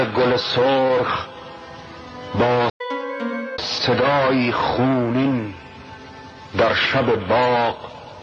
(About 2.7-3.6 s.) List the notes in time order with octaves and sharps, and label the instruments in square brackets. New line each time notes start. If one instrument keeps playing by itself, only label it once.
[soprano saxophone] B4
[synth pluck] C#4
[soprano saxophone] C5
C#5
[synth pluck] A#3 [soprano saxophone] C5
[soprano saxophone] C#5
C5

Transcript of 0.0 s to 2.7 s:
گل سرخ با